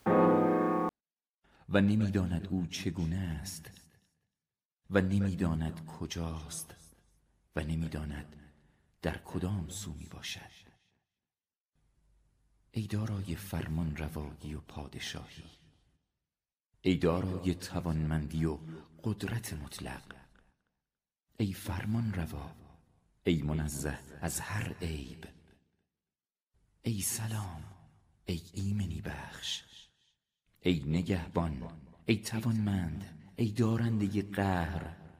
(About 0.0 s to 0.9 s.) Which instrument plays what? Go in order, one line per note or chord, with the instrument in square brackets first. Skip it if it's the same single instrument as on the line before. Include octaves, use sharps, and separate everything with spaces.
[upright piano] A2 F3 G#3 B3 D#4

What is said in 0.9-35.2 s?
و نمی‌داند او چگونه است و نمی‌داند کجاست و نمی‌داند در کدام سو می باشد ای دارای فرمان روایی و پادشاهی ای دارای توانمندی و قدرت مطلق. ای فرمان روا ای منزه از هر عیب. ای سلام ای ایمنی بخش. ای نگهبان ای توانمند ای دارنده قهر